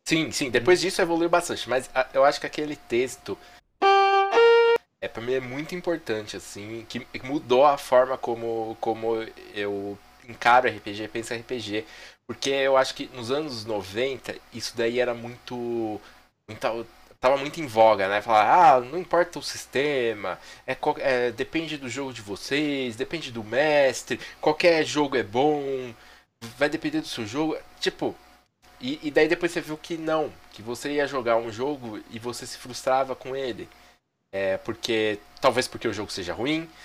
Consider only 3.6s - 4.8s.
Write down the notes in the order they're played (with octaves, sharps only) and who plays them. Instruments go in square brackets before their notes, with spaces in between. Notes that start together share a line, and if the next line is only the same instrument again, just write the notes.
[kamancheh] G4
A#4